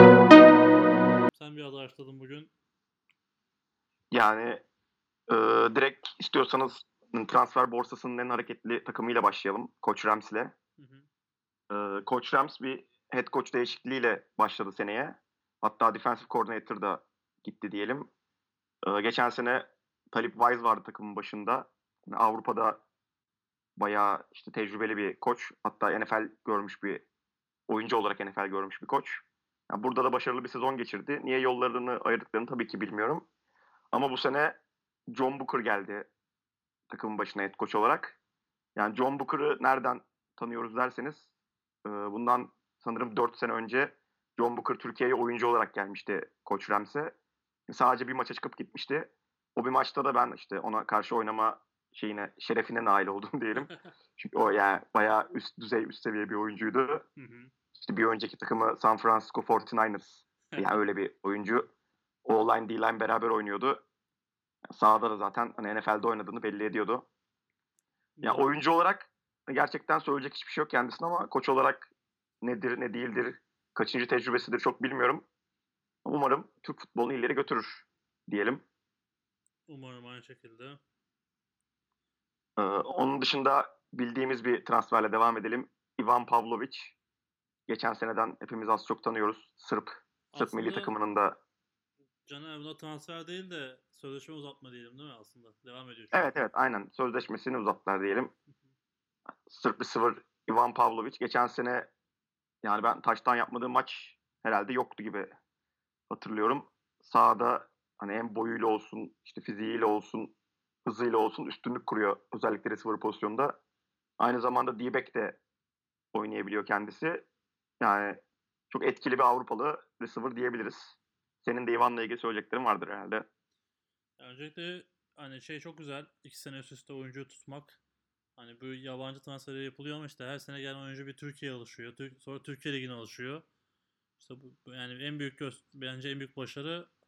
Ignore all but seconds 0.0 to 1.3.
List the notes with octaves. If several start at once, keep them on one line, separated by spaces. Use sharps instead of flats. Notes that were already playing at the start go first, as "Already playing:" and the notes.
Already playing: A#2 F#3 B3 B4
D#4 D#5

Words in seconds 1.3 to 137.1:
Sen bir adı araştırdın bugün. Yani e, direkt istiyorsanız transfer borsasının en hareketli takımıyla başlayalım. Koç Rams Coach Rams bir head coach değişikliğiyle başladı seneye. Hatta defensive coordinator da gitti diyelim. Ee, geçen sene Talip Wise vardı takımın başında. Avrupa'da bayağı işte tecrübeli bir koç. Hatta NFL görmüş bir oyuncu olarak NFL görmüş bir koç. Yani burada da başarılı bir sezon geçirdi. Niye yollarını ayırdıklarını tabii ki bilmiyorum. Ama bu sene John Booker geldi takımın başına head coach olarak. Yani John Booker'ı nereden tanıyoruz derseniz e, bundan sanırım 4 sene önce John Booker Türkiye'ye oyuncu olarak gelmişti Koç Rams'e. Sadece bir maça çıkıp gitmişti. O bir maçta da ben işte ona karşı oynama şeyine, şerefine nail oldum diyelim. Çünkü o yani bayağı üst düzey, üst seviye bir oyuncuydu. Hı hı. İşte bir önceki takımı San Francisco 49ers. Yani öyle bir oyuncu. O-line, D-line beraber oynuyordu. Sahada da zaten hani NFL'de oynadığını belli ediyordu. Ya oyuncu olarak gerçekten söyleyecek hiçbir şey yok kendisine ama koç olarak nedir ne değildir, kaçıncı tecrübesidir çok bilmiyorum. Umarım Türk futbolunu ileri götürür diyelim. Umarım aynı şekilde. Ee, onun dışında bildiğimiz bir transferle devam edelim. Ivan Pavlovic. Geçen seneden hepimiz az çok tanıyoruz. Sırp. Sırp Aslında- milli takımının da. Caner buna transfer değil de sözleşme uzatma diyelim değil mi aslında? Devam ediyor. çünkü. Evet evet aynen sözleşmesini uzattılar diyelim. Sırp receiver Ivan Pavlovic. Geçen sene yani ben taştan yapmadığım maç herhalde yoktu gibi hatırlıyorum. Sahada hani hem boyuyla olsun, işte fiziğiyle olsun, hızıyla olsun üstünlük kuruyor özellikle receiver pozisyonunda. Aynı zamanda D-back de oynayabiliyor kendisi. Yani çok etkili bir Avrupalı receiver diyebiliriz. Senin de Ivan'la ilgili söyleyeceklerin vardır herhalde. Öncelikle hani şey çok güzel. iki sene üst üste oyuncuyu tutmak. Hani bu yabancı transferi yapılıyor ama işte her sene gelen oyuncu bir Türkiye'ye alışıyor. Tür- sonra Türkiye Ligi'ne alışıyor. İşte bu yani en büyük göz, bence en büyük başarı